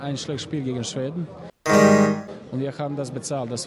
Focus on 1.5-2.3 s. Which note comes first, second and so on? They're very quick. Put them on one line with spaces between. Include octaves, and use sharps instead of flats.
D#3 G#2 G3